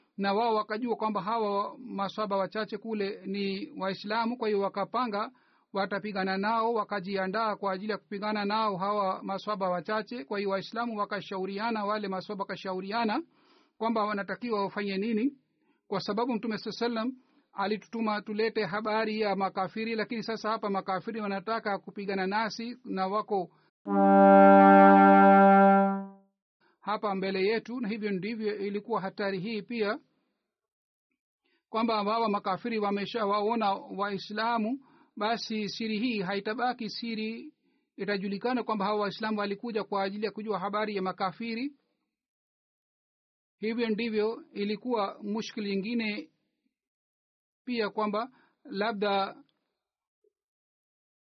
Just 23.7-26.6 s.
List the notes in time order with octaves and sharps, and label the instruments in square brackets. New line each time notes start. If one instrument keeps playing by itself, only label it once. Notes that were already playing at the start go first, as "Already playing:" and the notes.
[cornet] G3 [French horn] D4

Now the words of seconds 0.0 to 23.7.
na wao wakajua kwamba hawa maswaba wachache kule ni waislamu kwa hiyo wakapanga watapigana nao wakajiandaa kwa ajili ya kupigana nao hawa maswaba wachache. Kwa hiyo waislamu wakashauriana wale maswaba wakashauriana kwamba wanatakiwa wafanye nini. Kwa sababu mtume saa salam alitutuma tulete habari ya makafiri lakini sasa hapa makafiri wanataka kupigana nasi na wako